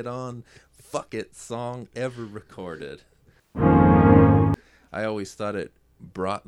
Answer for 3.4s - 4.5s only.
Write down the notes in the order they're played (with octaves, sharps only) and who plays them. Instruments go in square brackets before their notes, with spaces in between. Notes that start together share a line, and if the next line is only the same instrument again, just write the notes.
[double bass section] G#1 F2 D#3 F3 A#3 C#4